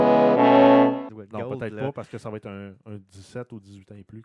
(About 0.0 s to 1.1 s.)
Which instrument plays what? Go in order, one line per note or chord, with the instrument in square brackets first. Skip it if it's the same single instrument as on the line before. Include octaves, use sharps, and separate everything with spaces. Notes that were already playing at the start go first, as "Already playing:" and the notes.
Already playing: [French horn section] C#3 E3 G#3 B3
B2 A3 C#4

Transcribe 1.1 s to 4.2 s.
with Non, Gold. peut-être là. pas parce que ça va être un, un 17 ou 18 ans et plus.